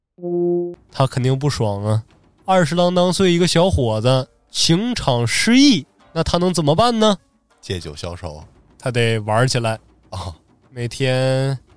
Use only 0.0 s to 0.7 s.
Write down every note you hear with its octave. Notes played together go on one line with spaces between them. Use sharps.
F3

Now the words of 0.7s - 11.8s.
他肯定不爽啊。二十郎当岁一个小伙子，情场失意，那他能怎么办呢？借酒消愁他得玩起来，啊，每天